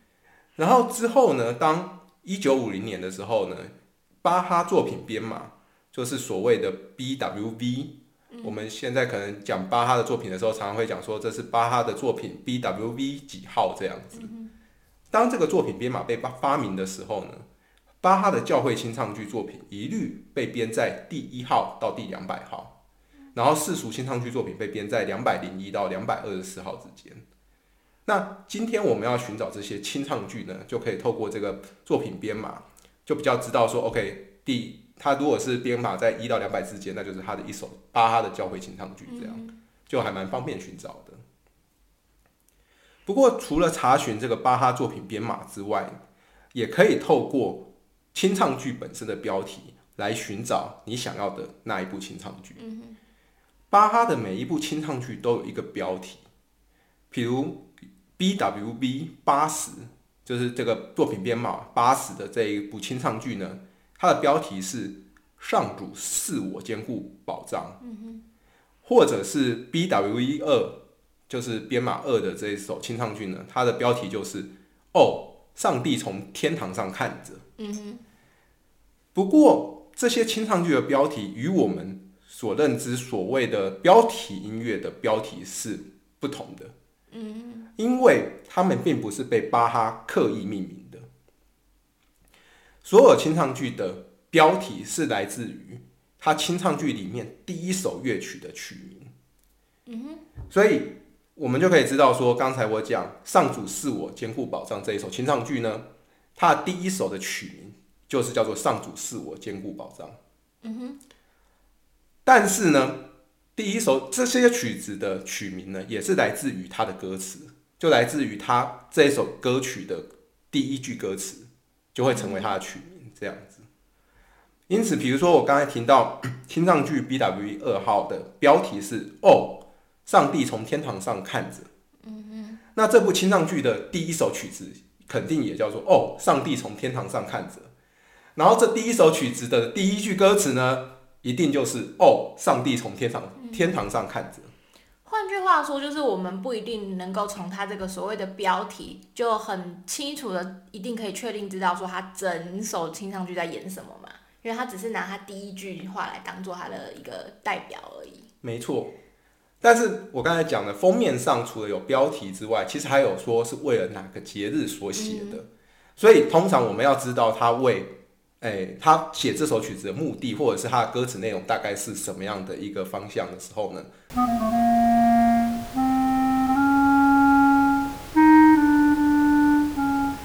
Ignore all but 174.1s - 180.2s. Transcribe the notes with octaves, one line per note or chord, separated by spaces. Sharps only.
B3
A#3
A3
A#3
C4
C4
C#4
D#4
D4
D4
C#4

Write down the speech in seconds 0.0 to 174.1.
然后之后呢，当一九五零年的时候呢，巴哈作品编码 就是所谓的 BWV。我们现在可能讲巴哈的作品的时候，常常会讲说这是巴哈的作品 BWV 几号这样子。当这个作品编码被发发明的时候呢，巴哈的教会新唱剧作品一律被编在第一号到第两百号，然后世俗新唱剧作品被编在两百零一到两百二十四号之间。那今天我们要寻找这些清唱剧呢，就可以透过这个作品编码，就比较知道说，OK，第它如果是编码在一到两百之间，那就是它的一首巴哈的教会清唱剧，这样就还蛮方便寻找的。不过，除了查询这个巴哈作品编码之外，也可以透过清唱剧本身的标题来寻找你想要的那一部清唱剧。巴哈的每一部清唱剧都有一个标题，譬如 BWB 八十，就是这个作品编码八十的这一部清唱剧呢，它的标题是“上主赐我坚固保障”，或者是 BWV 二，就是编码二的这一首清唱剧呢，它的标题就是“哦，上帝从天堂上看着”。嗯不过这些清唱剧的标题与我们所认知所谓的标题音乐的标题是不同的。因为他们并不是被巴哈刻意命名的。所有清唱剧的标题是来自于他清唱剧里面第一首乐曲的曲名。嗯哼，所以我们就可以知道说，刚才我讲“上主是我坚固保障”这一首清唱剧呢，它的第一首的曲名就是叫做上主是我坚固保障。嗯哼。但是呢，第一首这些曲子的曲名呢，也是来自于他的歌词，就来自于他这首歌曲的第一句歌词，就会成为他的曲名这样子。因此，比如说我刚才听到 清唱剧 B W 二号的标题是“哦，上帝从天堂上看着”，嗯哼，那这部清唱剧的第一首曲子肯定也叫做“哦，上帝从天堂上看着”，然后这第一首曲子的第一句歌词呢，一定就是“哦，上帝从天堂天堂上看着”。换句话说，就是我们不一定能够从他这个所谓的标题就很清楚的，一定可以确定知道说他整首清唱剧在演什么嘛。因为他只是拿他第一句话来当做他的一个代表而已。没错，但是我刚才讲的封面上除了有标题之外，其实还有说是为了哪个节日所写的。所以通常我们要知道他为，哎，他写这首曲子的目的，或者是他的歌词内容大概是什么样的一个方向的时候呢，